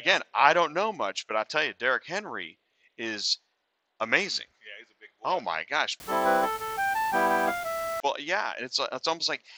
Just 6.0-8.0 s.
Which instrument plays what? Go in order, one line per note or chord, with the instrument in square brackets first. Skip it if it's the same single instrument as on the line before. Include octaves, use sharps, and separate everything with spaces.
[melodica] G3 C4 E4 A4
B4
A4
A4
G5
A5
G3 B3 E4 G5
G5
F5
E5